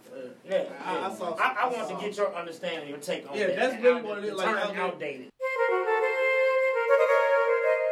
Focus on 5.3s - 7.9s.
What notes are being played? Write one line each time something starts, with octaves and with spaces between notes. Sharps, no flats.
C5
A#4
F#4
A4
C5
C5
A#4
A#4 C#5
C5 D#5
A#4 C#5
C5
C5 D#5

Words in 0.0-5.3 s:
Uh, Yeah, I- yeah. I saw- I, I I want saw- to get your understanding, your take on Yeah, that. that's really outdated- what it is, like outdated. outdated.